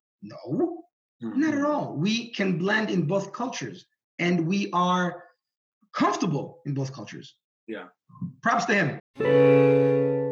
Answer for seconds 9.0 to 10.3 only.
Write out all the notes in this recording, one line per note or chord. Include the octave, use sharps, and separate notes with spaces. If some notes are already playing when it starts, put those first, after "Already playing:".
C#3 A4 B4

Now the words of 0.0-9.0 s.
No, not at all. We can blend in both cultures, and we are comfortable in both cultures. Yeah. Props to him.